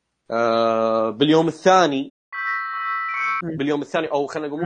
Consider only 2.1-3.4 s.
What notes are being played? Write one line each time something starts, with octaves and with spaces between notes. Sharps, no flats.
C#6 E6 G6 B6
A#6
C#6 E6 G6
D7
C#6 E6 G6 C#7